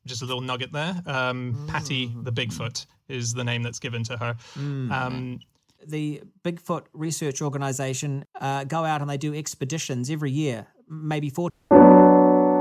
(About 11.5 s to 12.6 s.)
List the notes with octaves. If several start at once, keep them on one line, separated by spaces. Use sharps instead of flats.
F#3 B3 D4